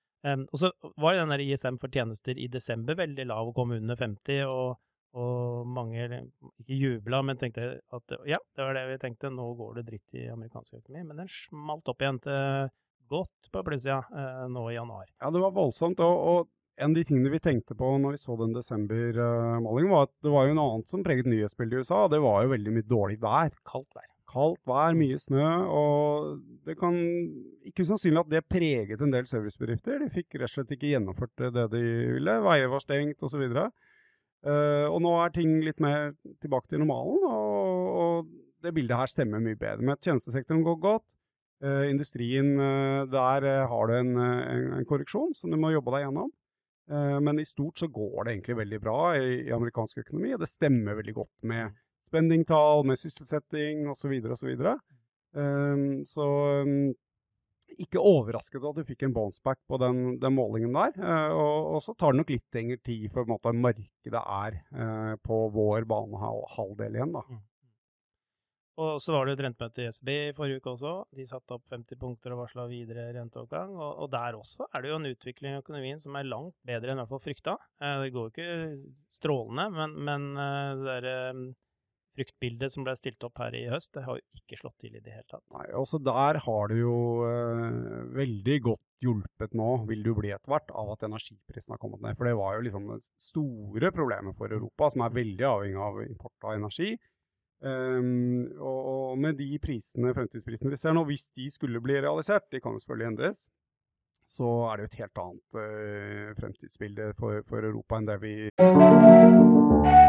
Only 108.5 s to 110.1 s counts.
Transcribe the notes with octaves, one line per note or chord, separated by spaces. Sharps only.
F#3 C#5
D3 E5
A#3
E5
F#3
A#3
D3
D3
D2
F#5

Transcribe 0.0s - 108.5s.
Um, og så var den der ISM for tjenester i desember veldig lav og kom under 50. og og mange ikke jubla, men tenkte at ja, det var det vi tenkte, nå går det dritt i amerikansk økonomi. Men den smalt opp igjen til godt på plussida ja, nå i januar. Ja, det var voldsomt. Og, og, en av de tingene vi tenkte på når vi så den desembermålingen, var at det var jo noe annet som preget nyhetsbildet i USA. Det var jo veldig mye dårlig vær. Kaldt vær. Kaldt vær, mye snø. Og det kan ikke usannsynlig at det preget en del servicebedrifter. De fikk rett og slett ikke gjennomført det de ville. Veier var stengt osv. Uh, og nå er ting litt mer tilbake til normalen, og, og, det bildet her stemmer mye bedre. Med at tjenestesektoren går godt, uh, industrien uh, der har du en, en, en, korreksjon som du må jobbe deg gjennom. men i stort så går det egentlig veldig bra i, i amerikansk økonomi, og det stemmer veldig godt med spendingtall, med sysselsetting osv. osv. Um, så um, ikke overrasket at du fikk en bounceback på den, den målingen der. Uh, og, og, så tar det nok litt lengre tid før måte, markedet er uh, på vår banehalvdel igjen. da. Mm. Og så var det et rentemøte i SB i forrige uke også. De satte opp 50 punkter og varsla videre renteoppgang. Og, og, der også er det jo en utvikling i økonomien som er langt bedre enn i hvert fall frykta. Uh, det går jo ikke strålende, men, men det derre fryktbildet som ble stilt opp her i høst, det har jo ikke slått til i det hele tatt. Nei, også der har det jo eh, veldig godt hjulpet nå, vil du bli etter hvert, av at energiprisen har kommet ned. For det var jo liksom det store problemet for Europa, som er veldig avhengig av import av energi. Um, og, og, med de prisene, fremtidsprisene vi ser nå, hvis de skulle bli realisert, de kan jo selvfølgelig endres, så er det jo et helt annet uh, fremtidsbilde for, for, Europa enn det vi